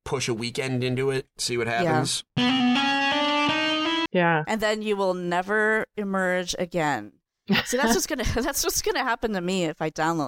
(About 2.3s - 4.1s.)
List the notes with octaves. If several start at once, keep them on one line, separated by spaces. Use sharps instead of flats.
B3
C4
B3
C#4
D4
D#4
E4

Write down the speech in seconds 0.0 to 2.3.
push a weekend into it, see what happens.